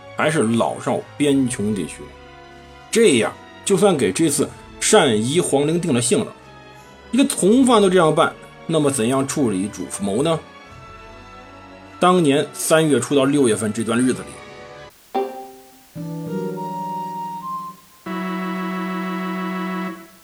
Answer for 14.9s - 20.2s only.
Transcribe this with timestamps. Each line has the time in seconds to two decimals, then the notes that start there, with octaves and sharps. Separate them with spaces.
15.15 C4 G4
15.96 E3 D4 D5
16.26 F#3 G3 A#4
16.56 A#5
17.42 C6
18.06 F#3 E4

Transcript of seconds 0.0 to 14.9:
还是老少边穷地区。这样，就算给这次单仪皇陵定了性了。一个从犯都这样办，那么怎样处理主谋呢？当年三月初到六月份这段日子里，